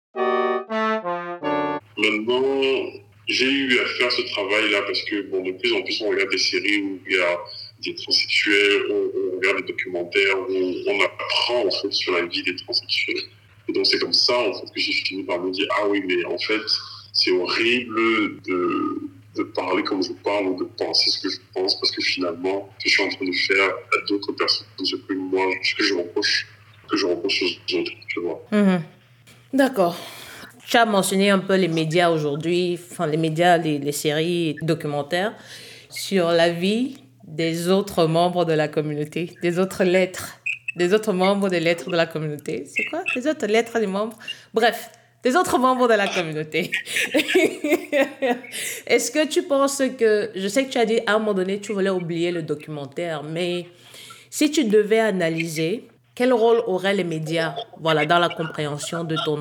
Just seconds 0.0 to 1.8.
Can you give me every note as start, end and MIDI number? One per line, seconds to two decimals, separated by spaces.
0.16 0.57 58
0.16 0.57 66
0.16 0.57 67
0.16 0.57 74
0.16 0.57 75
0.70 0.95 57
1.04 1.32 53
1.42 1.78 42
1.42 1.78 50
1.42 1.78 62
1.42 1.78 73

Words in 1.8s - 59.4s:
Maintenant, j'ai eu à faire ce travail-là parce que, bon, de plus en plus, on regarde des séries où il y a des transsexuels, on, regarde des documentaires où on apprend, en fait, sur la vie des transsexuels. Et donc, c'est comme ça, en fait, que j'ai fini par me dire, ah oui, mais en fait, c'est horrible de, de parler comme je parle ou de penser ce que je pense parce que finalement, je suis en train de faire à d'autres personnes ce que moi, ce que je reproche, que je reproche aux autres, tu vois. Mhm. D'accord. Tu as mentionné un peu les médias aujourd'hui, enfin les médias, les, les séries documentaires sur la vie des autres membres de la communauté, des autres lettres, des autres membres des lettres de la communauté. C'est quoi? Les autres lettres des membres Bref, des autres membres de la communauté. Est-ce que tu penses que, je sais que tu as dit à un moment donné, tu voulais oublier le documentaire, mais si tu devais analyser, quel rôle auraient les médias voilà, dans la compréhension de ton